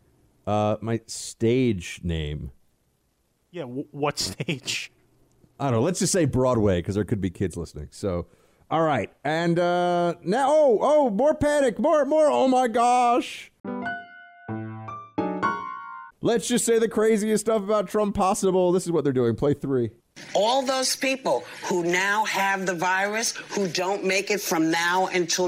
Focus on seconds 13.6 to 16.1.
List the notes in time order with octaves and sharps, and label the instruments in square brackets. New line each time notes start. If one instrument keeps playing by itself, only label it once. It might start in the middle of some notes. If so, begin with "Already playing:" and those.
[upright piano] G3 B3
F5 F#6
A2
D6
F#3 D4 D#4 A4 G#5
A#5 C6 C#6 F6 F#6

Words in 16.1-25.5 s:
Let's just say the craziest stuff about Trump possible. This is what they're doing. Play three. All those people who now have the virus, who don't make it from now until